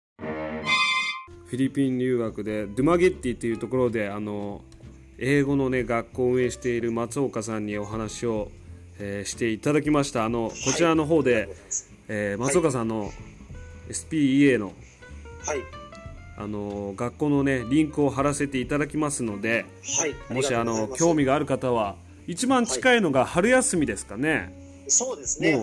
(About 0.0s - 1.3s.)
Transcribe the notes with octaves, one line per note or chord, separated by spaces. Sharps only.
D#2
C6 D6 D#6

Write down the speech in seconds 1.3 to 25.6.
フィリピン留学でドゥマゲッティっていうところであの英語のね学校を運営している松岡さんにお話を、えーしていただきました。あのこちらの方で、ありがとうございえー松岡さんの SPEA の はい。あの学校のねリンクを貼らせていただきますのではい。もしあの興味味がある方は一番近いのが春休みですかね、そうですね。